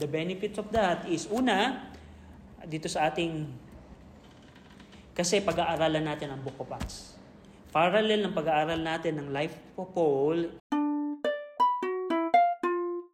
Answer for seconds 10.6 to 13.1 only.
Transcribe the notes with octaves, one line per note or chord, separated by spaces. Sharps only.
D4
D5
B5
F#4
E4
F5
F4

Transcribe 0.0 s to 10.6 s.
the benefits of that is una, dito sa ating kasi pag-aaralan natin ang Book of Acts. Parallel ng pag-aaral natin ng life of Paul